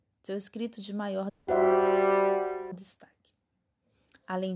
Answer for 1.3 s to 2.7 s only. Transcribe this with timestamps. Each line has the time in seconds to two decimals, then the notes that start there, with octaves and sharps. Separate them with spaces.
1.48 G3 F#4 C5 E5 F#5